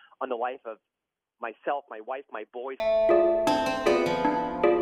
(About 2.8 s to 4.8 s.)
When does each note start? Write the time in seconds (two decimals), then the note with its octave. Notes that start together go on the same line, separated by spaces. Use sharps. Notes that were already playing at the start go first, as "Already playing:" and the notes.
Already playing: A3
3.09 F4 G#4 D5
3.47 C4 D4
3.66 C4
3.86 B3 F4 G#4 D5
4.06 F3
4.25 D4
4.64 F4 G#4 D5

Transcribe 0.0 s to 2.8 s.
on the life of myself, my wife, my boys.